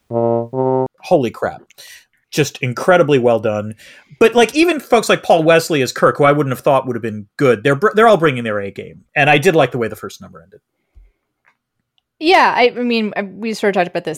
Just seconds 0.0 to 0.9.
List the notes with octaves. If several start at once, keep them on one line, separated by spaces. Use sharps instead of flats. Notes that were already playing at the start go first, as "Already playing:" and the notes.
A#2
C3